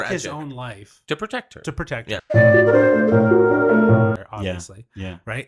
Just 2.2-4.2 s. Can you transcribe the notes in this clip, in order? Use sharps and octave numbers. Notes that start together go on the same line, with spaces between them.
D#5
A2 D5
F#4
A#4
D4 C5
A3
A4
A2 A#4
F#4
D4
A3
A2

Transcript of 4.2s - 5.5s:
her obviously. Yeah. Right?